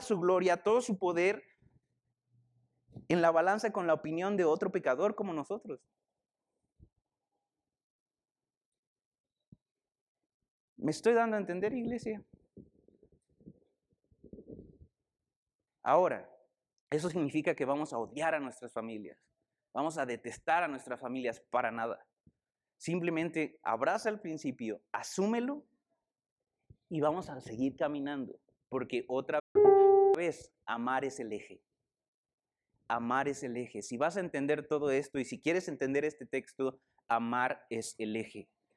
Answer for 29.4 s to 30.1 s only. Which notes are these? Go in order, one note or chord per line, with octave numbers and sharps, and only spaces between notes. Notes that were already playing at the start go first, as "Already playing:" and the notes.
G#4
G4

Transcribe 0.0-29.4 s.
su gloria, todo su poder en la balanza con la opinión de otro pecador como nosotros? ¿Me estoy dando a entender, iglesia? Ahora, eso significa que vamos a odiar a nuestras familias, vamos a detestar a nuestras familias para nada. Simplemente abraza el principio, asúmelo y vamos a seguir caminando, porque otra